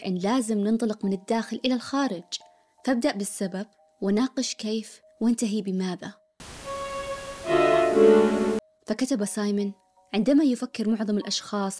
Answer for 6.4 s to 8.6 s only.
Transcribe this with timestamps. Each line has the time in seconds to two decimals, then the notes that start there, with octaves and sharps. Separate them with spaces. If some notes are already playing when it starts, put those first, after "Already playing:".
6.63 C#5
7.47 D3 F4 F#4 D#5 E5
7.91 G#3 A3 C#4 D4 F#4 A4